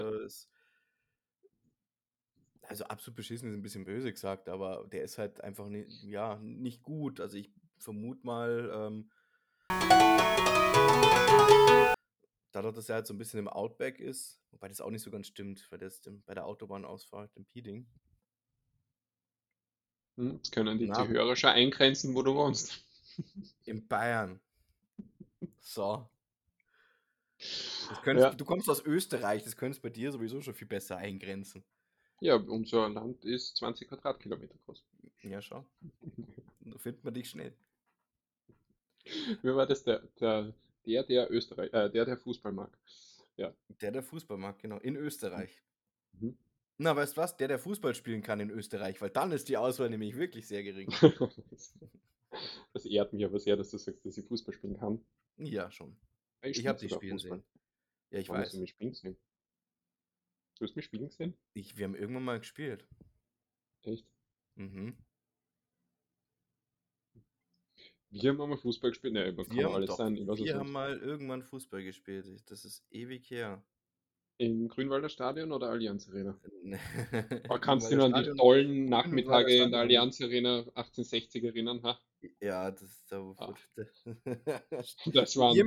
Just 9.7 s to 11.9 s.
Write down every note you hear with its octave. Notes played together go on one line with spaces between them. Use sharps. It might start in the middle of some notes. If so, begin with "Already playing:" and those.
Already playing: F#3
E4
F#5
A3
F#3 E5
F#3
D#5
E4
C#3 B4
B3 A4
A4
F#3 B4
C#3 A4
G#4
C#3 A4
B3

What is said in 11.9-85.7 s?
dadurch, dass er halt so ein bisschen im Outback ist, wobei das auch nicht so ganz stimmt, weil der ist bei der Autobahnausfahrt im Pieding. Hm, Jetzt können die Na, Zuhörer schon eingrenzen, wo du wohnst. in Bayern. So. Könntest, Ja. du kommst aus Österreich, das könntest bei dir sowieso schon viel besser eingrenzen. Ja, unser Land ist 20 Quadratkilometer groß. Ja, schau. Da findet man dich schnell. Wie war das der, der, der, der Österreich, äh, der, der Fußball mag? Ja. Der, der Fußball mag, genau. In Österreich. Mhm. Na, weißt du was? Der, der Fußball spielen kann in Österreich, weil dann ist die Auswahl nämlich wirklich sehr gering. Das ehrt mich aber sehr, dass du sagst, dass ich Fußball spielen kann. Ja, schon. Ich Ich habe dich spielen Fußball. sehen. Ja, ich Wann hast du weiß. mich spielen gesehen? Du hast mich spielen gesehen? Ich, wir haben irgendwann mal gespielt. Echt? Mhm. Wir haben einmal Fußball gespielt. Ne, kann Wir haben alles doch, sein. Wir haben nicht. mal irgendwann Fußball gespielt. Das ist ewig her. Im Grünwalder Stadion oder Allianz Arena? Ne, Oder Im kannst du dich an die tollen Nachmittage in der. Allianz Arena 1860 erinnern? Ha? Ja, das ist da, wo, Ah, das, wo ihr waren.